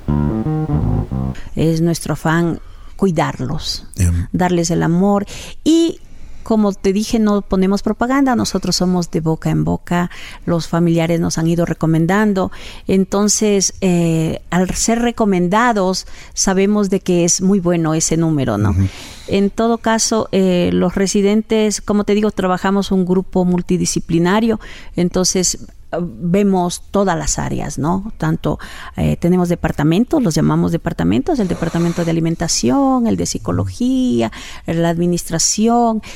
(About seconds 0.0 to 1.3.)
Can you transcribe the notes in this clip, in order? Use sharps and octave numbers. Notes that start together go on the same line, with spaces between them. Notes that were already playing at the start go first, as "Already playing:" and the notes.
D2
A2
D#3
D#2 D3
G#1 B2
C2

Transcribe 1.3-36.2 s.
es nuestro afán cuidarlos, darles el amor y como te dije, no ponemos propaganda, nosotros somos de boca en boca, los familiares nos han ido recomendando, entonces eh, al ser recomendados sabemos de que es muy bueno ese número, ¿no? En todo caso, eh, los residentes, como te digo, trabajamos un grupo multidisciplinario, entonces vemos todas las áreas, ¿no? Tanto eh, tenemos departamentos, los llamamos departamentos, el departamento de alimentación, el de psicología, la administración,